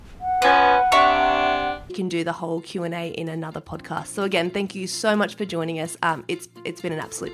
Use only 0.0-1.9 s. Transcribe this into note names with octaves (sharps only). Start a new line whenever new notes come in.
F#5
F3 B3 C#4 B4
C3 D4 E5 A#5 C#6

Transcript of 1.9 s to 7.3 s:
can do the whole Q&A in another podcast. So again, thank you so much for joining us. Um, it's It's been an absolute